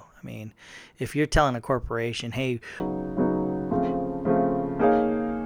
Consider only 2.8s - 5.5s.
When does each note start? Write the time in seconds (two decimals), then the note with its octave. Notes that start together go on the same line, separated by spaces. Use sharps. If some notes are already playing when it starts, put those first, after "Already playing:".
Already playing: C#3 F#3 B3 D#4
3.17 C#3 F#3 B3 D#4
3.71 C#3 F3 A3 C4 F4
4.25 C#3 F3 A3 C4 F4
4.79 A#3 D#4 G#4 C#5 F5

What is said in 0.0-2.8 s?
I mean, if you're telling a corporation, hey,